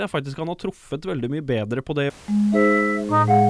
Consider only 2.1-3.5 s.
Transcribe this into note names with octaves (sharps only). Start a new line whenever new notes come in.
G#3
D#4 G#4 C5 E5
A2 D#4
G#3 G#4 F5 F#5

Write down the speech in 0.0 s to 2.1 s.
jeg faktisk han har truffet veldig mye bedre på det